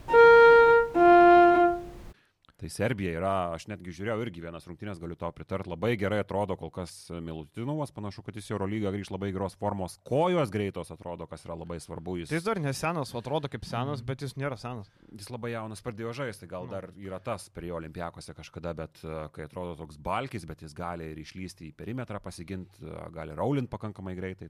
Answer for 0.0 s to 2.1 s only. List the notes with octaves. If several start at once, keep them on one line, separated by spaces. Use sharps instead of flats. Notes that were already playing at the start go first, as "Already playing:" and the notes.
A#4
F4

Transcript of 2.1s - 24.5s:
tai Serbija yra, aš netgi žiūrėjau irgi vienas rungtynės, galiu tau pritarti, labai gerai atrodo kol kas Milutinovas, panašu, kad jis į Eurolygą grįž labai geros formos, kojos greitos atrodo, kas yra labai svarbu. Jis, Tai jis dar nesenas, atrodo kaip senas, bet jis nėra senas. jis labai jaunas pradėjo žaisti, gal dar yra tas prie olimpiakose kažkada, bet e, kai atrodo toks balkis, bet jis gali ir išlysti į perimetrą, pasiginti, gali raulint pakankamai greitai,